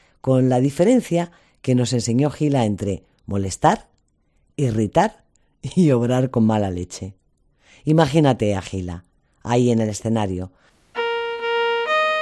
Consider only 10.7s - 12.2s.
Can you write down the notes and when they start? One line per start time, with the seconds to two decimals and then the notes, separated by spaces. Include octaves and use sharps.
10.95 A#4
11.41 A#4
11.87 D#5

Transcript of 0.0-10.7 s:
con la diferencia que nos enseñó Gila entre molestar, irritar y obrar con mala leche. Imagínate a Gila, ahí en el escenario,